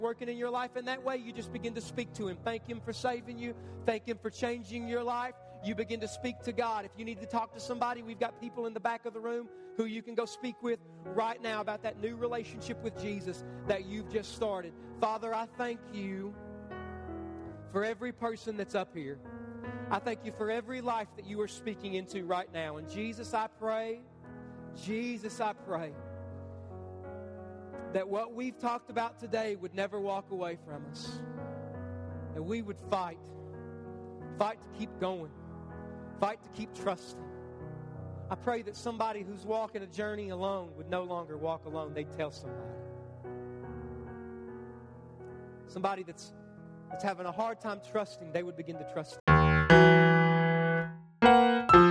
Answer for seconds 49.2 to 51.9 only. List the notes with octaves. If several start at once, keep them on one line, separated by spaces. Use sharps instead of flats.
D#2
E3 F#3
A#3 B4 F#5
F3 E6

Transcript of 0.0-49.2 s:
working in your life in that way, you just begin to speak to Him. Thank Him for saving you. Thank Him for changing your life you begin to speak to God. If you need to talk to somebody, we've got people in the back of the room who you can go speak with right now about that new relationship with Jesus that you've just started. Father, I thank you for every person that's up here. I thank you for every life that you are speaking into right now. And Jesus, I pray, Jesus, I pray that what we've talked about today would never walk away from us. That we would fight, fight to keep going Fight to keep trusting. I pray that somebody who's walking a journey alone would no longer walk alone. They'd tell somebody. Somebody that's, that's having a hard time trusting, they would begin to trust